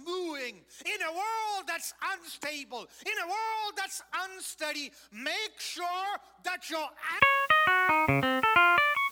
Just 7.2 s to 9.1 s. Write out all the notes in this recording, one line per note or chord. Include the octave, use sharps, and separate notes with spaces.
C#5
D#5
F#4
D#4
C#3
C4
A4
F4
D5
C#6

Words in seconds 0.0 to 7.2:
moving, in a world that's unstable, in a world that's unsteady, make sure that your